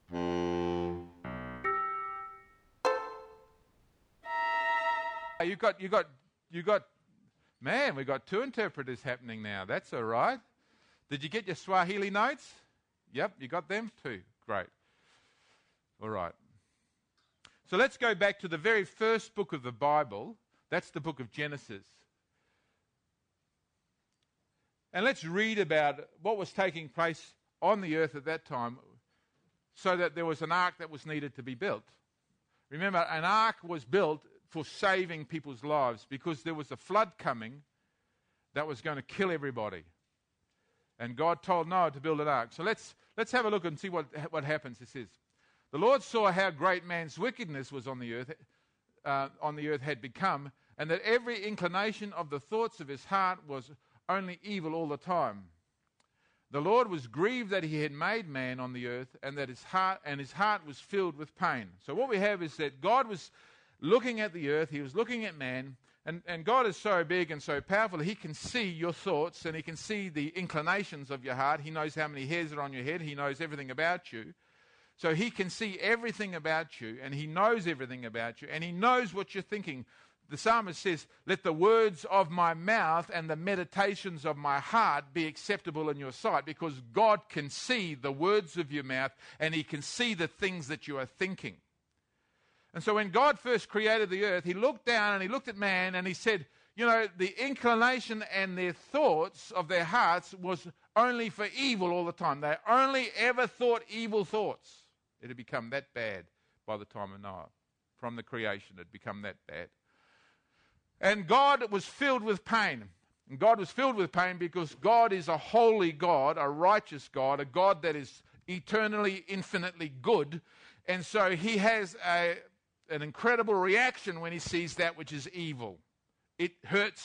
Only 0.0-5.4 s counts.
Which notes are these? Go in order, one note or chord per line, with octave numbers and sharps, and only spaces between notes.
F2
B1
G4 E6 A#6 C#7
A4 C5
E5 A#5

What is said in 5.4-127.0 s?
you got you got you got man, we got two interpreters happening now. That's all right. Did you get your Swahili notes? Yep, you got them too. Great. All right. So let's go back to the very first book of the Bible. That's the book of Genesis. And let's read about what was taking place on the earth at that time so that there was an ark that was needed to be built. Remember, an ark was built for saving people's lives because there was a flood coming that was going to kill everybody. And God told Noah to build an ark. So let's, let's have a look and see what, what happens. It says, The Lord saw how great man's wickedness was on the earth, uh, on the earth had become, and that every inclination of the thoughts of his heart was only evil all the time. The Lord was grieved that he had made man on the earth and that his heart and his heart was filled with pain. So what we have is that God was looking at the earth, he was looking at man, and, and God is so big and so powerful, he can see your thoughts and he can see the inclinations of your heart. He knows how many hairs are on your head, he knows everything about you. So he can see everything about you and he knows everything about you and he knows what you're thinking the psalmist says, Let the words of my mouth and the meditations of my heart be acceptable in your sight, because God can see the words of your mouth and He can see the things that you are thinking. And so when God first created the earth, He looked down and He looked at man and He said, You know, the inclination and their thoughts of their hearts was only for evil all the time. They only ever thought evil thoughts. It had become that bad by the time of Noah. From the creation, it had become that bad. And God was filled with pain. And God was filled with pain because God is a holy God, a righteous God, a God that is eternally, infinitely good. And so he has a, an incredible reaction when he sees that which is evil. It hurts